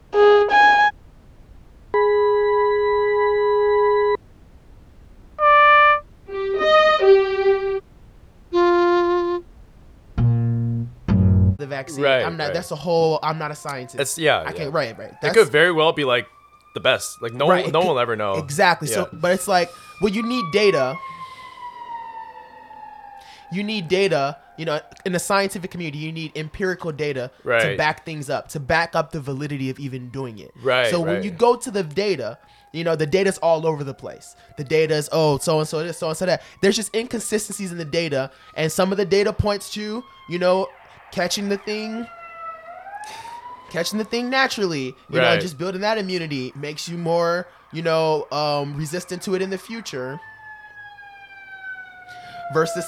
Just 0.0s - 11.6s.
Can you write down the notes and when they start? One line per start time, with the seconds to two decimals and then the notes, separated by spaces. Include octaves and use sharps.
0.14 G#4
0.51 G#5
1.94 G#4 B5
5.41 D5
6.31 G4
6.60 D#5
7.03 G4
8.52 F4
10.18 A#2
11.08 A1 F#2